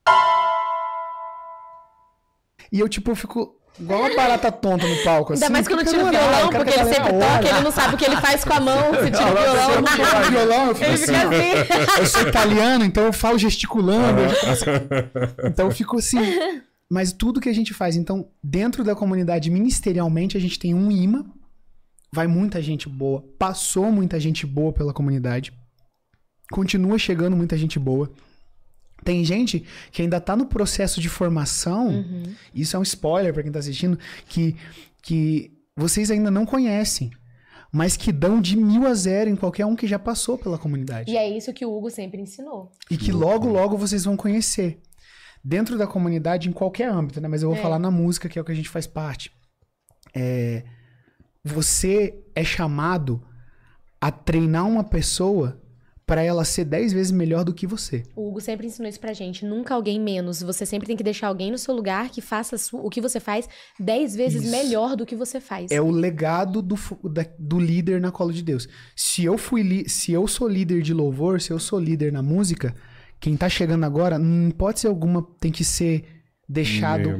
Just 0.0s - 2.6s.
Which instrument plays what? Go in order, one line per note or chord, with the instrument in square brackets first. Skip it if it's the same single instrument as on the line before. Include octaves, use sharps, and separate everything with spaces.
[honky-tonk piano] E5 F5 A5 B5 C6 F6